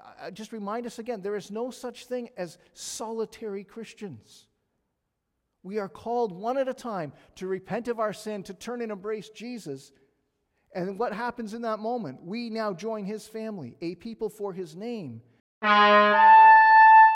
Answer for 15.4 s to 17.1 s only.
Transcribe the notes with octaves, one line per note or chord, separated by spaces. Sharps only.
G#3
A5